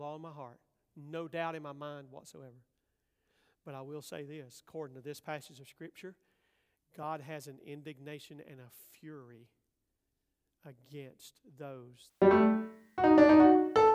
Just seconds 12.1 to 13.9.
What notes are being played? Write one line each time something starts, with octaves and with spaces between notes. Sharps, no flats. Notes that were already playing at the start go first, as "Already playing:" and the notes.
G3
A3
F#4
D#4
D4
D#4
F#4
A4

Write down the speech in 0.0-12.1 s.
all my heart. No doubt in my mind whatsoever. But I will say this according to this passage of Scripture, God has an indignation and a fury against those